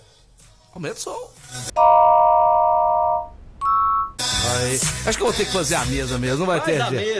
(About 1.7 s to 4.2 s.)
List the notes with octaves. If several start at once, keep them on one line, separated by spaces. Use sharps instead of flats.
D#5 F5 A#5 B5 D6
C#6 E6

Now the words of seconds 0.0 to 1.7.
Aumenta o som.